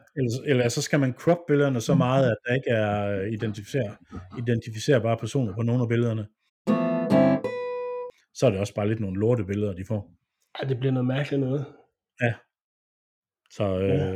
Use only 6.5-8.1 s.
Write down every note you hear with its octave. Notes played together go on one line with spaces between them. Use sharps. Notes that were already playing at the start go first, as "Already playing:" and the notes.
E3 F3 A3 B3
G2 D3 C4 C#4 E4
B4